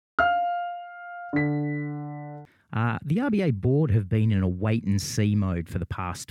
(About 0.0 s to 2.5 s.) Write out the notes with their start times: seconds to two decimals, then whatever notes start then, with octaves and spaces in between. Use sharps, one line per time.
0.19 F5 F6
1.33 D3 B6